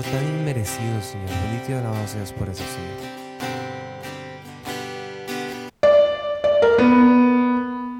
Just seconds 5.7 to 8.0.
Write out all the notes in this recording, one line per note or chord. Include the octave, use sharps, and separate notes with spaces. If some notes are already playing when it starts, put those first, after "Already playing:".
D5
D5
A#4
B3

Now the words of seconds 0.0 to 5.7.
tan inmerecido, Señor. Bendito y alabado seas por eso, Señor.